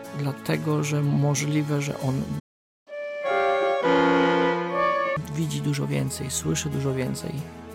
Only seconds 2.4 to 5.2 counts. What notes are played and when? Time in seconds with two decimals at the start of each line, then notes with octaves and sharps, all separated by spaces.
2.90 D5
3.25 G4 C#5 F5
3.83 F3 C#4 A#4 B4
4.72 C#5 D5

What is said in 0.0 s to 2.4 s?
Dlatego, że możliwe, że on